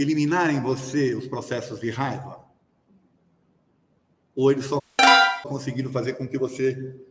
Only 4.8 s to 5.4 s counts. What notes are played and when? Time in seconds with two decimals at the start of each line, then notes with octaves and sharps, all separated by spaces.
4.99 G5
5.03 F5
5.07 B5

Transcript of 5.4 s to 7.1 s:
conseguiram fazer com que você